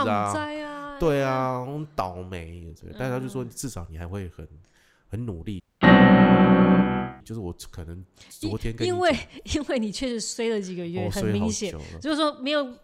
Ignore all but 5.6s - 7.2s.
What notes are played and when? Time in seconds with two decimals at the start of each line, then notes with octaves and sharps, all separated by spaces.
5.83 C2 B2 F#3 C4 D4 A#6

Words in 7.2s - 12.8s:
就是我可能昨天跟你因为因为你确实衰了几个月，哦很明显就是说没有